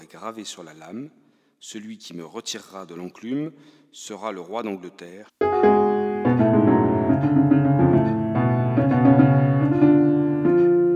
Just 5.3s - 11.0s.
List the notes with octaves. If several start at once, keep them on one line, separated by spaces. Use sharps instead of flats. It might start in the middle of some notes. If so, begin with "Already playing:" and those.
G#4
F#4
G#3 G#4
B2 B3
A2 A3
G#2 G#3
F#2 F#3
C#3
D3
C#3
C#3
C#3
F2 F3
A2 A3
B2 B3
C#3 C#4
B2 B3
C#3 C#4
C#3 C#4
D4
F4
D3 D4
F3 F4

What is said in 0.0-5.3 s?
est gravée sur la lame. Celui qui me retirera de l'enclume sera le roi d'Angleterre